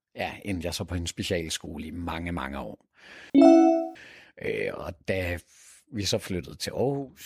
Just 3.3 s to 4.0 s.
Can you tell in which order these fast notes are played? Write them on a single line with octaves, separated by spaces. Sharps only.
C#4 E4 E5 F#5